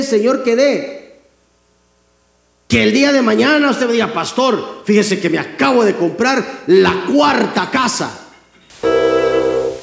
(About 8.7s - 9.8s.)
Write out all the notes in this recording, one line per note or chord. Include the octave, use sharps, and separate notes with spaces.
C2 E4 A#4 B4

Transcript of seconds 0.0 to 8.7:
Señor que dé? Que el día de mañana usted me diga, pastor, fíjese que me acabo de comprar la cuarta casa.